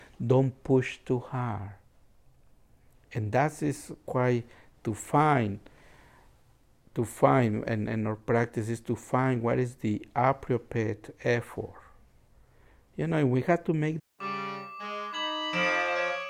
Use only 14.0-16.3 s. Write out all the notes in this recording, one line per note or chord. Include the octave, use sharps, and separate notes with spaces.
C#3 G3 D6
G#3
D#4 B5 D6 G#6 F#7
F2 F3 D#6 D7 E7
C#5 D7